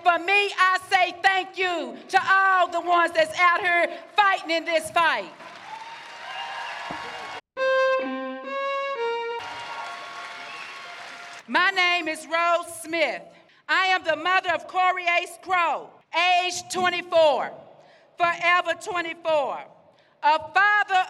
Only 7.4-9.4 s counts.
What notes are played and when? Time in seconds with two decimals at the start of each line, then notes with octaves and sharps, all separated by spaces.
7.58 C5
8.02 C4
8.46 C#5
8.97 A#4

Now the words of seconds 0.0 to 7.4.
for me, I say thank you to all the ones that's out here fighting in this fight.